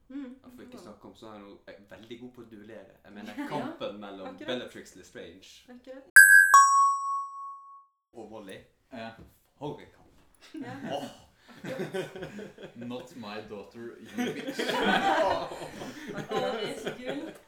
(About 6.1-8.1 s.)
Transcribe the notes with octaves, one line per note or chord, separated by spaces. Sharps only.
G6 G#6
C#6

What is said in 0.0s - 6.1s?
Mm. Og For ikke å snakke om, så er hun eh, veldig god på å duellere. Jeg mener kampen mellom akkurat. Bellatrix Lestrange Akkurat.